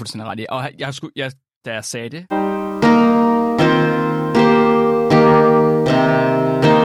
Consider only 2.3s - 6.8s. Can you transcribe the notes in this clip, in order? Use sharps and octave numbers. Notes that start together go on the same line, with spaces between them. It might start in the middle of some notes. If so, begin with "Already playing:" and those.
Already playing: G3 D#4 C5
A#3 D#4 A#4
D#3 C4 F4 C5
A#3 G4 C5
D#3 A#3 G4
C3 D#3 C4
D#3 A#3 D#4 C5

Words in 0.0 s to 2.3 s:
fuldstændig ret i. Og jeg, skulle, jeg, da jeg sagde det,